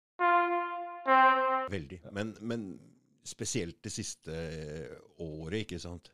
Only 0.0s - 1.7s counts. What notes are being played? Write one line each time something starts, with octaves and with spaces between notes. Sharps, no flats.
F4
C4